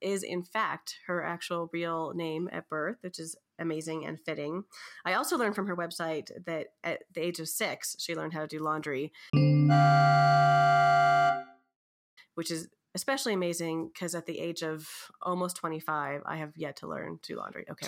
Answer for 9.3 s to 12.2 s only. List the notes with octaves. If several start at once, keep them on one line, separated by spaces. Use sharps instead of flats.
D3 C4
G4 F5 F#6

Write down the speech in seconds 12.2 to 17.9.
which is especially amazing because at the age of almost 25 i have yet to learn to do laundry okay